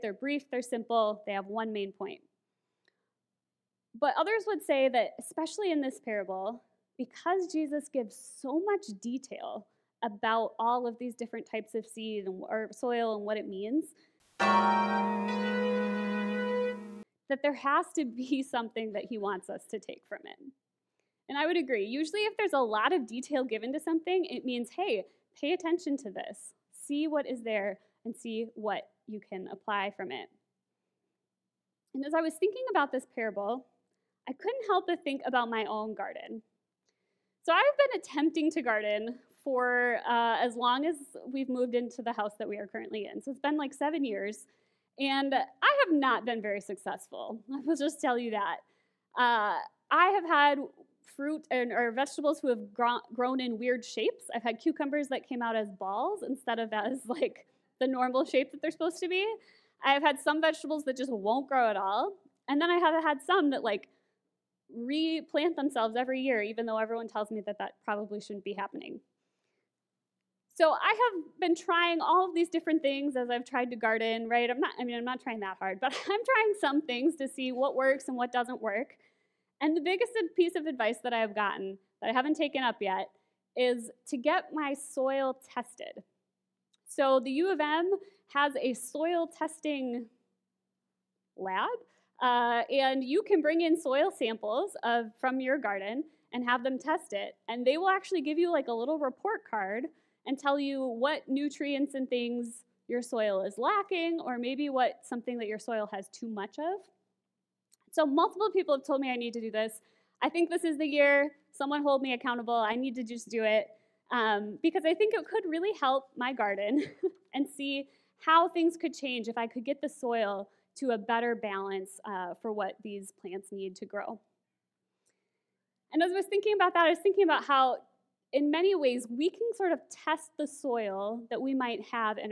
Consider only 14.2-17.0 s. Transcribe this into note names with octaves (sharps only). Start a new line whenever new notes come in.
A#2 F#3 G#3 A#4 D5 E5 G5 C#6
B4